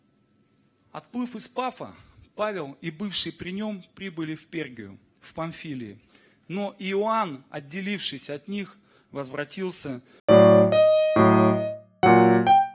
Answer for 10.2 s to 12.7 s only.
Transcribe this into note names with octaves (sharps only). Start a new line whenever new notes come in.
A2 F#3 D5
D#5
A2 F#3
A#2 F#3 F#5
G5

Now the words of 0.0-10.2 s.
Отплыв из Пафа, Павел и бывший при нем прибыли в Пергию, в Памфилии. Но Иоанн, отделившись от них, возвратился